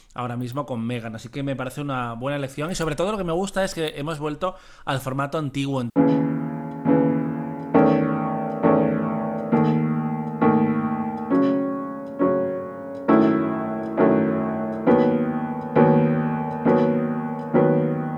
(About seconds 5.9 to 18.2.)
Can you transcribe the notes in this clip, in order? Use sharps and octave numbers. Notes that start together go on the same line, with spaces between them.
D#2 C#3 E3
D#2 C#3 E3
E2 D#3 A3 C#4
E2 D#3 A3 C#4
D#2 D#3 A3
D#2 D#3 A3
C#3 F#3 C#4
C#3 F#3 C#4
F#2 D#3 F#3 A3 E4
F#2 D#3 F#3 A3 E4
D#2 D#3 F#3 B3
D#2 D#3 F#3 B3
D#2 D#3 F#3 B3
D#2 D#3 F#3 B3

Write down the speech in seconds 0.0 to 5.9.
ahora mismo con Megan. Así que me parece una buena elección. Y sobre todo lo que me gusta es que hemos vuelto al formato antiguo, en